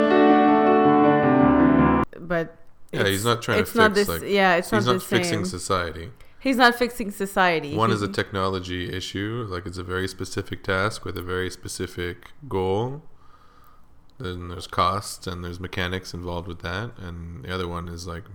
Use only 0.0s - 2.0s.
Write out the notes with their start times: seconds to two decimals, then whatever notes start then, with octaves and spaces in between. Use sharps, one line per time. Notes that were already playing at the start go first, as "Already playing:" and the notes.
Already playing: A3 D4
0.10 F#4
0.29 D4
0.48 A3
0.67 F#4
0.85 D3
1.04 D4
1.22 C3
1.41 D2
1.60 E3
1.78 D2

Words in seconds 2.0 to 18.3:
but Yeah, he's not trying to not fix this, like yeah, it's he's not, not fixing same. society. He's not fixing society. One He- is a technology issue, like it's a very specific task with a very specific goal. Then there's costs and there's mechanics involved with that, and the other one is like